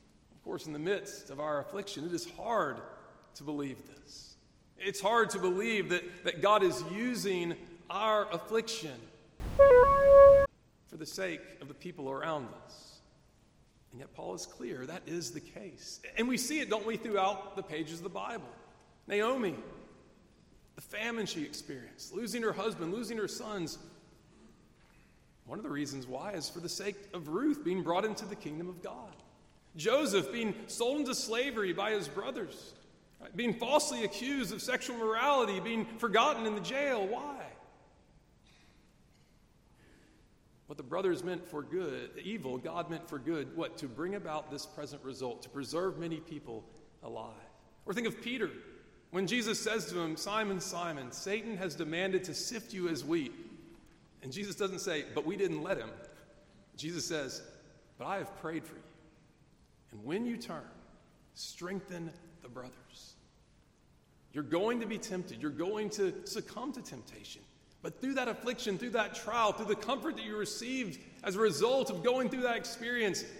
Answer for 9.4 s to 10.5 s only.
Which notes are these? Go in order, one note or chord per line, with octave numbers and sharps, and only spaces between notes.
C#5
B4
C#5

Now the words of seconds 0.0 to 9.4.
Of course, in the midst of our affliction, it is hard to believe this. It's hard to believe that, that God is using our affliction